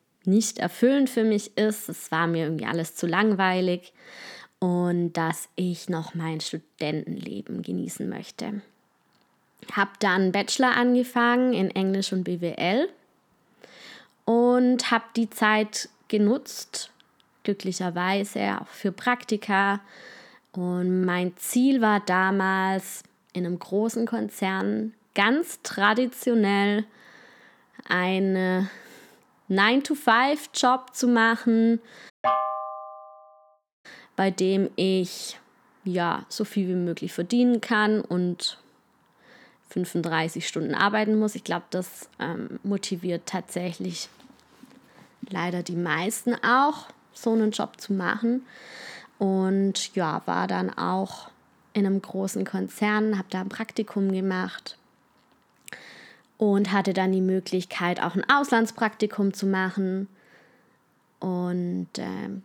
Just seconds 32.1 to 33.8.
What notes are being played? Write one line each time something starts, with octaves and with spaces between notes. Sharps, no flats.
D#5 G5 C6 D6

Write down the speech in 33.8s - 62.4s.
bei dem ich ja so viel wie möglich verdienen kann und 35 Stunden arbeiten muss. Ich glaube, das ähm, motiviert tatsächlich leider die meisten auch, so einen Job zu machen. Und ja, war dann auch in einem großen Konzern, habe da ein Praktikum gemacht und hatte dann die Möglichkeit, auch ein Auslandspraktikum zu machen. Und äh,